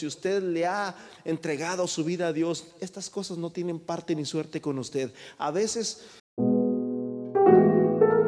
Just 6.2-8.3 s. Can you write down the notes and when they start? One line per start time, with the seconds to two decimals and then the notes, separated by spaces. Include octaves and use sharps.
6.38 B2 G#3 B3
7.35 G4
7.46 A2 E3 G#3 B3 F#4
8.01 A4
8.10 A#4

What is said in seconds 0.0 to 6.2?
si usted le ha entregado su vida a Dios, estas cosas no tienen parte ni suerte con usted. A veces